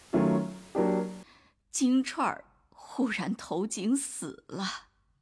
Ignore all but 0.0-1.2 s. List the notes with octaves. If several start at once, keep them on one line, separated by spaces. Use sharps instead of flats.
D#3 F#3 A3 C#4 F4
F#3 A#3 D4 G4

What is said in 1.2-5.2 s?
金钏儿忽然投井死了。